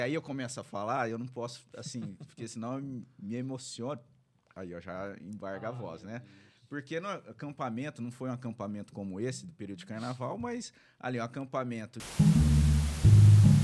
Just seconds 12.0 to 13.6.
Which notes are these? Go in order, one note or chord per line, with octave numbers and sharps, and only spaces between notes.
D#3 E3 G#3
D2 A#3
G#2 B2 D#3 G3
D3 F3 G#3 A#3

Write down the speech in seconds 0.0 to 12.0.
aí eu começo a falar, eu não posso, assim, porque senão eu me emociono. Aí eu já embarga a voz, né? Porque no acampamento, não foi um acampamento como esse, do período de carnaval, mas ali, um acampamento